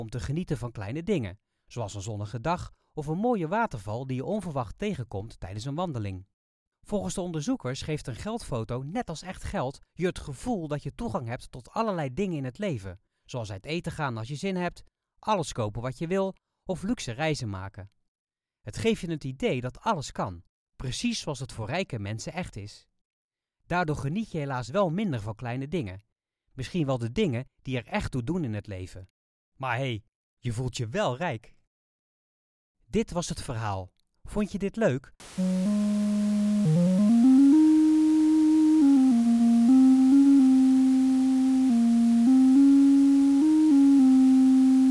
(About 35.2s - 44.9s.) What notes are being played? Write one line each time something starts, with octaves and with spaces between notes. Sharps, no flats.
F#3
G#3
D#3
F3
F#3
G#3
A#3
C4
C#4
D#4
C#4
C4
A#3
A#3
A#3
C4
C4
C#4
C#4
C4
A#3
C4
C#4
D#4
C#4
C4